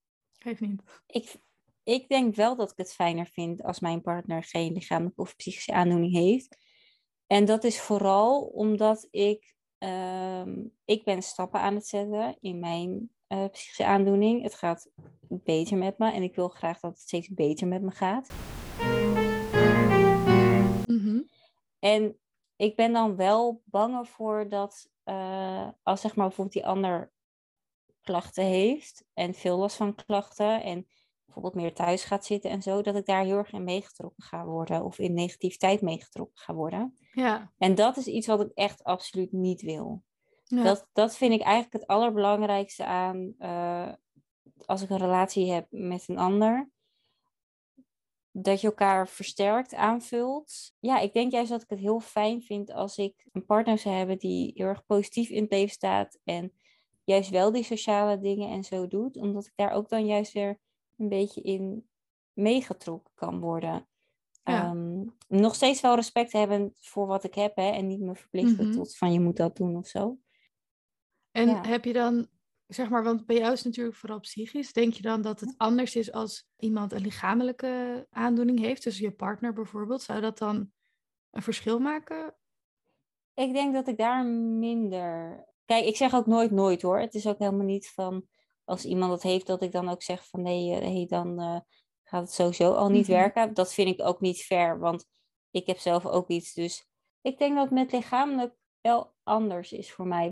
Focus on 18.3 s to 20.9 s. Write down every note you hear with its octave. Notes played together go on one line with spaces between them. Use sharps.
B2 G#3 A#4
A4
A#2 F3 G#3 G#4
G4
A#2 G3 F#4